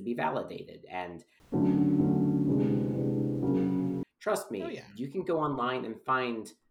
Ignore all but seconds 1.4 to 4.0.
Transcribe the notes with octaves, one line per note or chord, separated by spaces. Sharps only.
D3 F#3 A3 C#4
D3 F#3 A3 C#4
C3 E3 G#3 B3 D4
C3 E3 G#3 B3 D4
C#3 F#3 A#3 C#4